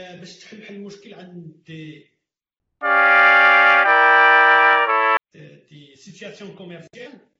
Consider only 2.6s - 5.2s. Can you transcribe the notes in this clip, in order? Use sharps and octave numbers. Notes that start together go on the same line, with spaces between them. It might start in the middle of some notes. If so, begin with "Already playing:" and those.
C#4 G4 D5 F5
E4 A#4 D5 G5
E4 A4 C#5